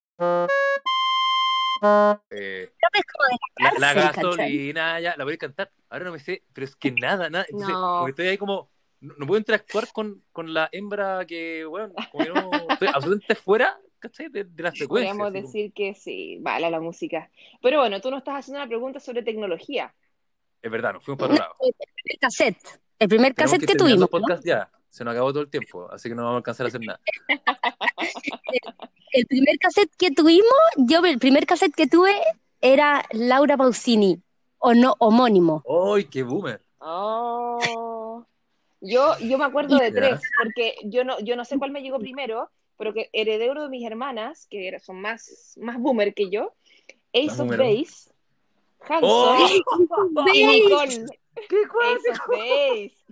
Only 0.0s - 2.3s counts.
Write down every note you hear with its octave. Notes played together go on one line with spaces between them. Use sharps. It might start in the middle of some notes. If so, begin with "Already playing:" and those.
F3
C#5
C6
G#3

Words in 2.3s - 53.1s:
eh, la, la gasolina, ya, la voy a cantar. Ahora no me sé, pero es que nada, nada. Entonces, No. porque estoy ahí como, no, no puedo interactuar con, con la hembra que, bueno, como que no, estoy absolutamente fuera, ¿cachai? De, de la frecuencia. Podríamos como- decir que sí, vale la música. Pero bueno, tú nos estás haciendo una pregunta sobre tecnología. Es verdad, nos fuimos para otro lado. El cassette, el primer Tenemos cassette que que tuvimos, ¿no? podcasts ya. Se nos acabó todo el tiempo, así que no vamos a alcanzar a hacer nada. El primer cassette que tuvimos, yo el primer cassette que tuve era Laura Pausini, o no, homónimo. ¡Ay, qué boomer! Oh. Yo, yo me acuerdo de tres, porque yo no, yo no sé cuál me llegó primero, pero que heredé uno de mis hermanas, que son más, más boomer que yo, Ace Más of. Base, Hanson ¡Oh! y Nicole. ¡Qué Ace of Base.